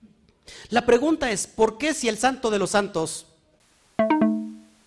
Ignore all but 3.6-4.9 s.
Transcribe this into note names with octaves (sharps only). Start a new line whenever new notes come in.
A3
D#4
A3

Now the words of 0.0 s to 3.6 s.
La pregunta es, ¿por qué si el santo de los santos,